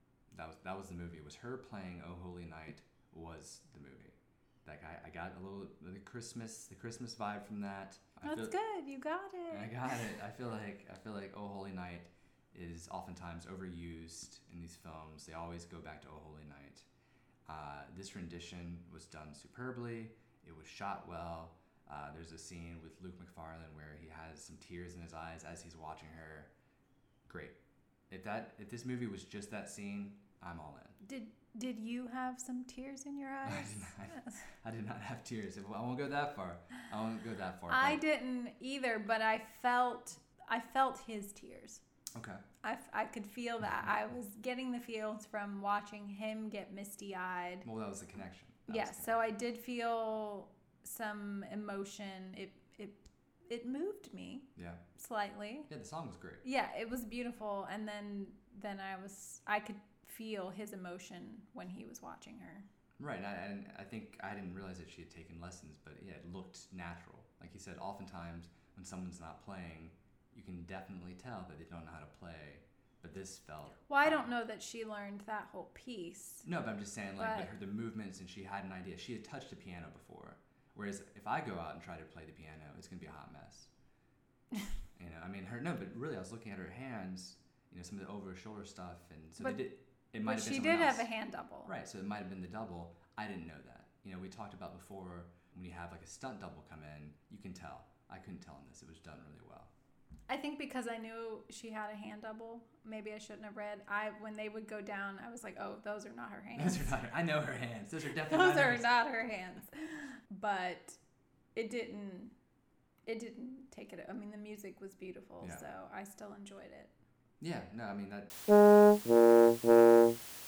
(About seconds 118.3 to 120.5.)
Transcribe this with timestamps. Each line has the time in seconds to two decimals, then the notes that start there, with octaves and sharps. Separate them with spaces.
118.49 G#3
119.08 A#2
119.66 A#2